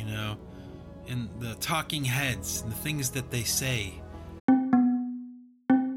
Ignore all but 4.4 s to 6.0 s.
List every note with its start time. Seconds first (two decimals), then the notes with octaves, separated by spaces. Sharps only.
4.48 C4
4.73 B3
5.70 C4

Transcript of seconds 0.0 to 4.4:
know, and the talking heads and the things that they say